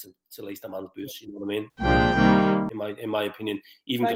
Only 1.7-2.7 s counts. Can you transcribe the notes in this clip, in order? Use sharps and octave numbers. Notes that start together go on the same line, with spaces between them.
C2 A#2 F3 G#3 D4 G5
C2 C3 D#3 G3 A#3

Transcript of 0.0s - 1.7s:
to, to lace the man's boots. You know what I mean?